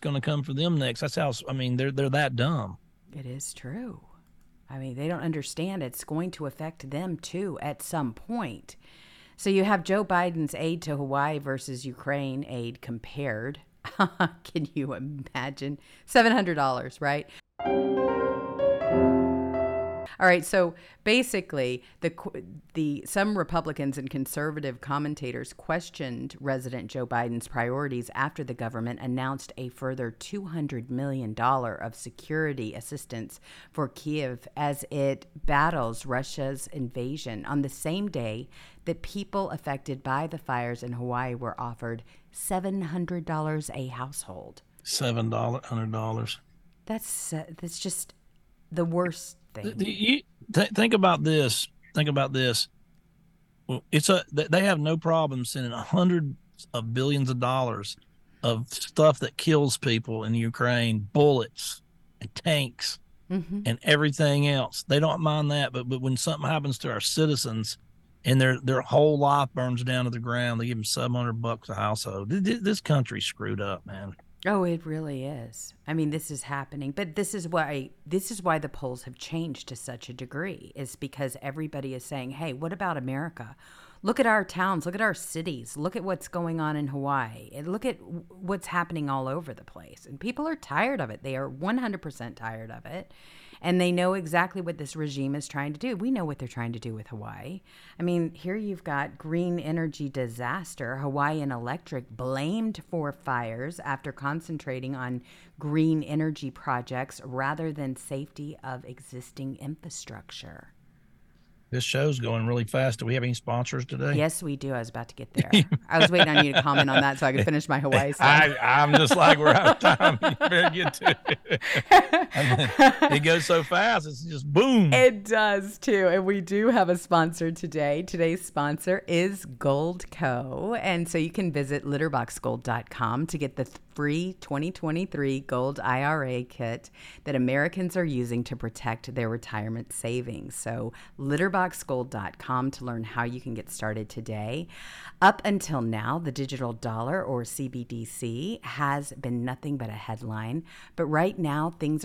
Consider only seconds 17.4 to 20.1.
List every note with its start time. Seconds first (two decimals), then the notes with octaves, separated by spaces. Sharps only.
17.59 F5
17.65 C3 G3 C#4 G5
17.97 C5
18.08 A#4
18.20 C5
18.59 C#5
18.81 E5
18.90 F2 C3 F3
19.54 E5